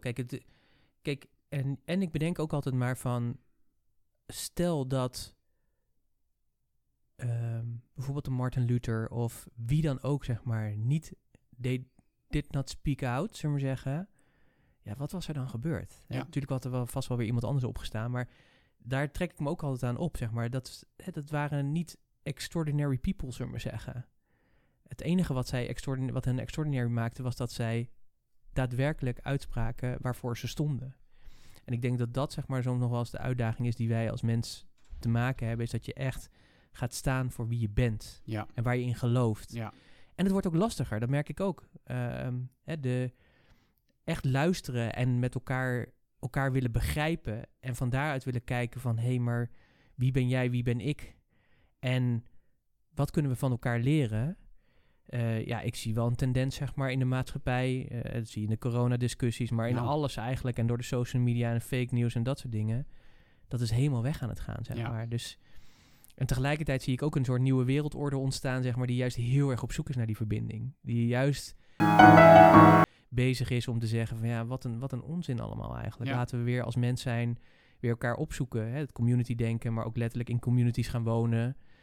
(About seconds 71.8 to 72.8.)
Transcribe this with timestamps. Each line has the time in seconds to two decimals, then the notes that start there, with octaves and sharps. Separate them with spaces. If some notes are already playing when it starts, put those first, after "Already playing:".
Already playing: G#2 E3 G#5
71.99 G#2 E3 F#5
72.17 E5
72.36 F#5
72.53 G#2 E3 C#6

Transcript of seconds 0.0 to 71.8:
Kijk, het, kijk en, en ik bedenk ook altijd maar van... Stel dat ehm, bijvoorbeeld een Martin Luther of wie dan ook, zeg maar, niet... They did not speak out, zullen we maar zeggen. Ja, wat was er dan gebeurd? Ja. Natuurlijk had er wel vast wel weer iemand anders opgestaan, maar daar trek ik me ook altijd aan op, zeg maar. Dat, hè, dat waren niet extraordinary people, zullen we maar zeggen. Het enige wat, zij extraordin wat hen extraordinary maakte, was dat zij daadwerkelijk uitspraken waarvoor ze stonden. En ik denk dat dat zeg maar zo nog wel eens de uitdaging is die wij als mens te maken hebben, is dat je echt gaat staan voor wie je bent Ja, en waar je in gelooft. ja, En het wordt ook lastiger, dat merk ik ook. Ehm, hè, de, echt luisteren en met elkaar, elkaar willen begrijpen en van daaruit willen kijken van hé, hey, maar wie ben jij, wie ben ik? En wat kunnen we van elkaar leren? Eh, ja, ik zie wel een tendens, zeg maar, in de maatschappij. eh, dat zie je in de coronadiscussies, maar in Nou. alles eigenlijk. En door de social media en fake news en dat soort dingen. Dat is helemaal weg aan het gaan, zeg Ja. maar. Dus, en tegelijkertijd zie ik ook een soort nieuwe wereldorde ontstaan, zeg maar, die juist heel erg op zoek is naar die verbinding. Die juist